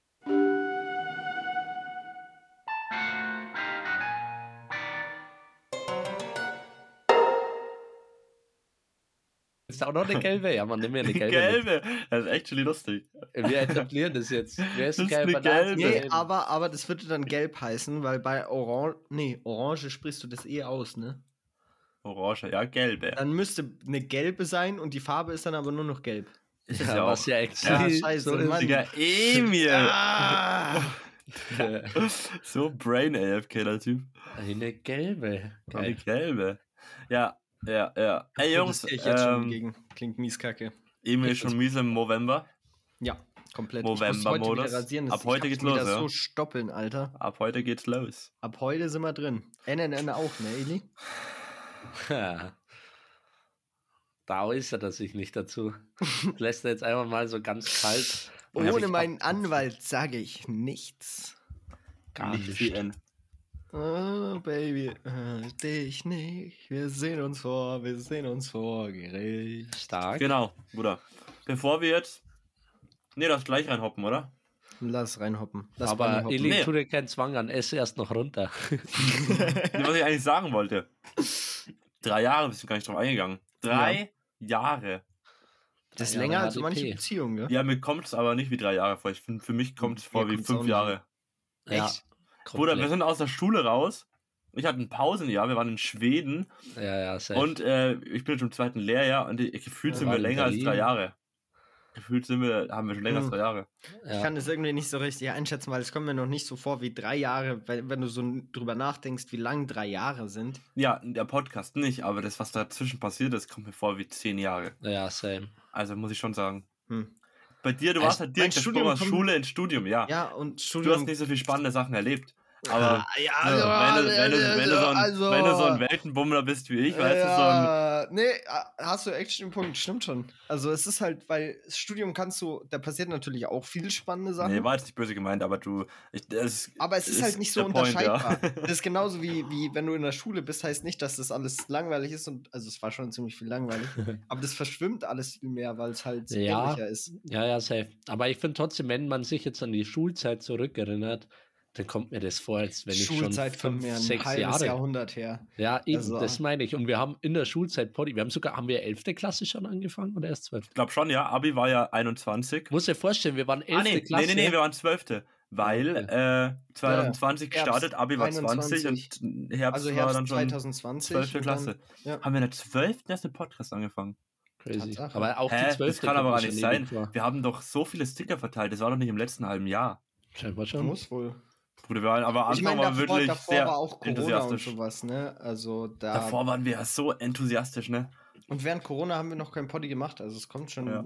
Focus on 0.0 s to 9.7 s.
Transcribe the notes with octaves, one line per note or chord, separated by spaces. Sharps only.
D4 G4 F#5
A5
A3 A#3 F4 F#4 C5 F#5
D#4 F4 G4 C#5 D#5 F5
F#2 D#5 F#5
A#2 G#5
D#3 B3 D5
C5
F#3
G3
A#3
F#5
A#4 C5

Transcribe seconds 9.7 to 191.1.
Jetzt auch noch eine gelbe. Ja, man, nimm mir eine gelbe. gelbe. Das ist echt schon lustig. mit. Wir etablieren das jetzt. Wir essen Das ist eine gelbe. Nee, aber, aber das würde dann gelb heißen, weil bei Orange, nee, Orange sprichst du das eh aus, ne? Orange, ja, gelbe. Dann müsste eine gelbe sein und die Farbe ist dann aber nur noch gelb. Ist ja, ja was ja actually Ja, scheiße, so ist. Mann. Emil. Ah! So Brain AFK, der Typ. Eine gelbe. Eine Geil. gelbe. Ja, ja, ja. Hey Jungs, das ich jetzt schon ähm, gegen. Klingt mies kacke. Emil ist schon mies im November. Ja, komplett. November ich muss heute Modus. wieder rasieren. Ab ich heute geht's schon los, ja. so stoppeln, Alter. Ab heute geht's los. Ab heute sind wir drin. NNN auch, ne, Eli? Ja. Da äußert er sich nicht dazu. Lässt er jetzt einfach mal so ganz kalt. Ja, Ohne meinen Anwalt sage ich nichts. Gar Nicht. Oh, Baby, dich nicht. Wir sehen uns vor, wir sehen uns vor Gericht. Stark. Genau, Bruder. Bevor wir jetzt. Nee, das gleich reinhoppen, oder? Lass reinhoppen. Lass Aber. Eli, Nee. tu dir keinen Zwang an, esse erst noch runter. Nee, Was ich eigentlich sagen wollte. Drei Jahre bist du gar nicht drauf eingegangen. Drei Jahre. Das ist Ja, länger als so manche HDP. Beziehung, gell? Ja, mir kommt es aber nicht wie drei Jahre vor. Ich find, für mich kommt es vor Mir wie fünf. Jahre. Ja, Echt? Bruder, wir komplett. sind aus der Schule raus. Ich hatte ein Pausenjahr, wir waren in Schweden Ja, ja, safe. und äh, ich bin jetzt im zweiten Lehrjahr und ich, gefühlt sind wir länger als drei Jahre. Gefühlt sind wir, haben wir schon länger als Hm. drei Jahre. Ich ja. kann das irgendwie nicht so richtig einschätzen, weil es kommt mir noch nicht so vor wie drei Jahre, weil, wenn du so drüber nachdenkst, wie lang drei Jahre sind. Ja, der Podcast nicht, aber das, was dazwischen passiert ist, kommt mir vor wie zehn Jahre. ja, same. Also muss ich schon sagen. Hm. Bei dir, du Also, warst halt direkt Studium Schule ins Studium, ja. Ja, und Du Studium. hast nicht so viele spannende Sachen erlebt. Aber Ah, ja, also, wenn, du, wenn, du, wenn, du so ein, also- wenn du so ein Weltenbummler bist wie ich, weißt du, so ein, ja, nee, hast du echt einen Punkt, stimmt schon. Also es ist halt, weil das Studium kannst du, da passiert natürlich auch viel spannende Sachen. Nee, war jetzt nicht böse gemeint, aber du. Ich, das aber es ist, halt nicht so der Point, unterscheidbar. ja. Das ist genauso wie, wie wenn du in der Schule bist, heißt nicht, dass das alles langweilig ist und also es war schon ziemlich viel langweilig. aber das verschwimmt alles viel mehr, weil es halt Ja. ähnlicher ist. Ja, ja, safe. Aber ich finde trotzdem, wenn man sich jetzt an die Schulzeit zurückerinnert, dann kommt mir das vor, als wenn ich Schulzeit schon fünf, mir ein sechs halbes Jahre. Jahrhundert her. Ja, eben, Also- das meine ich. Und wir haben in der Schulzeit Poddy, wir haben sogar, haben wir 11. Klasse schon angefangen oder erst 12? Ich glaube schon, ja. Abi war ja 21. Muss dir vorstellen, wir waren 11. Ah, nee, Klasse. nee, nee, nee, wir waren 12. Weil äh, 2020 Herbst gestartet, Abi war 21. 20 und Herbst, Also war Herbst dann schon 2020. 12. und Klasse. Dann, ja. Haben wir in der 12. erst Podcast angefangen? Crazy. Tatsache. Aber auch Hä? die 12. das kann aber gar nicht sein. vor. Wir haben doch so viele Sticker verteilt. Das war doch nicht im letzten halben Jahr. Scheinbar schon. Muss wohl. Bruder, wir waren aber am Ich waren davor, wirklich davor sehr war auch Corona und enthusiastisch. sowas, ne? Also da. Davor waren wir ja so enthusiastisch, ne? Und während Corona haben wir noch kein Poddy gemacht, also es kommt schon Ja.